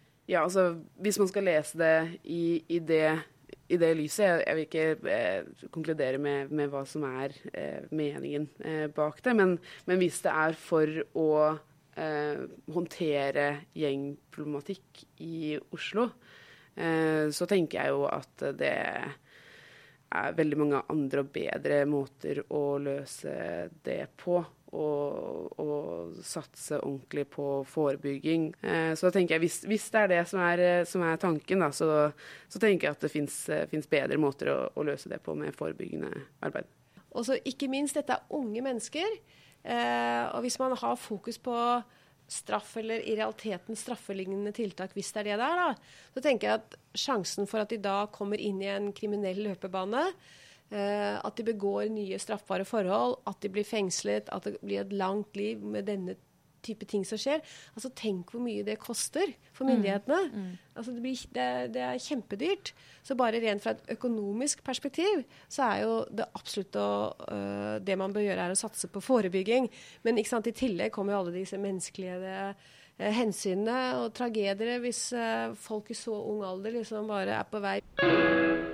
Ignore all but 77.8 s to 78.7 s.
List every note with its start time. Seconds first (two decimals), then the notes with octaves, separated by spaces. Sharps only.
77.99 C#5
78.02 F4
78.06 E4
78.10 B4
78.13 G#4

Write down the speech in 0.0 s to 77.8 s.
Ja, altså hvis man skal lese det i, i, det, i det lyset Jeg, jeg vil ikke eh, konkludere med, med hva som er eh, meningen eh, bak det, men, men hvis det er for å eh, håndtere gjengproblematikk i Oslo, eh, så tenker jeg jo at det er veldig mange andre og bedre måter å løse det på. Og, og satse ordentlig på forebygging. Eh, så tenker jeg, hvis, hvis det er det som er, eh, som er tanken, da, så, så tenker jeg at det fins bedre måter å, å løse det på med forebyggende arbeid. Og så ikke minst, dette er unge mennesker. Eh, og hvis man har fokus på straff eller i realiteten straffelignende tiltak, hvis det er det det er, da, så tenker jeg at sjansen for at de da kommer inn i en kriminell løpebane, eh, at de begår nye straffbare forhold, at de blir fengslet, at det blir et langt liv med denne type ting som skjer. Altså Tenk hvor mye det koster for myndighetene. Altså det, blir, det, det er kjempedyrt. Så bare rent fra et økonomisk perspektiv, så er jo det absolutt å, øh, Det man bør gjøre, er å satse på forebygging. Men ikke sant, i tillegg kommer jo alle disse menneskelige det, hensynene og tragedier hvis øh, folk i så ung alder liksom bare er på vei